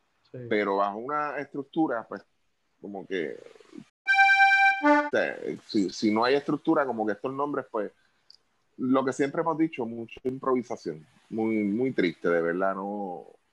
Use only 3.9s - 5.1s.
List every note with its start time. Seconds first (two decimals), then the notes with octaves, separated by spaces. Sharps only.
4.07 G5
4.83 D4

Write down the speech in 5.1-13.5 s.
si, si, no hay estructura, como que estos nombres, pues, lo que siempre hemos dicho, mucha improvisación, muy, muy triste, de verdad, no.